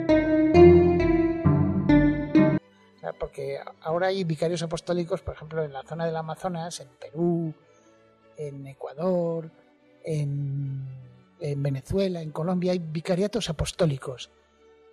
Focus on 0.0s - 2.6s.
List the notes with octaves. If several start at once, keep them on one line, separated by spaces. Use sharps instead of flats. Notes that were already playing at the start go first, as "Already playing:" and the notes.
Already playing: C3 E3 E4
G1 D#4
F2 C3 E3 F4
G1 E4
F#2 D3 G3
G1 D4
D3 G3 D#4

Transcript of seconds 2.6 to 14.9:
porque ahora hay vicarios apostólicos, por ejemplo, en la zona del Amazonas, en Perú, en Ecuador, en, Venezuela, en Colombia, hay vicariatos apostólicos,